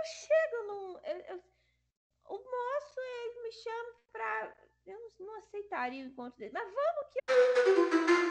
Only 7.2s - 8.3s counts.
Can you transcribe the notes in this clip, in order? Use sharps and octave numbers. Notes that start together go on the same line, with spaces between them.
C5
B4
B4
G4
F4
E4
F4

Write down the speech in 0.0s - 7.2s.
eu chego num. eu- eu- o moço, ele me chama pra. Eu não, não aceitaria o encontro dele. Mas vamos que